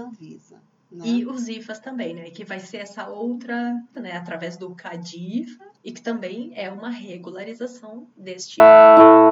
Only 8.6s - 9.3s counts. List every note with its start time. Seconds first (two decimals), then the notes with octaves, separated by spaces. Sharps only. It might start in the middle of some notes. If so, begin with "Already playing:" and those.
Already playing: A3 E4 E5 F#5
8.97 A3 E4